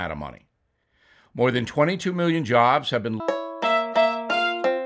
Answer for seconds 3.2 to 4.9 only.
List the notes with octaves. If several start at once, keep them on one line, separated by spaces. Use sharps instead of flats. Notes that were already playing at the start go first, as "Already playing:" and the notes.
Already playing: E4
C#5
A#3 E5
A#3 E5
F4 F5
C4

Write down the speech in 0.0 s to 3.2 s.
out of money. More than 22 million jobs have been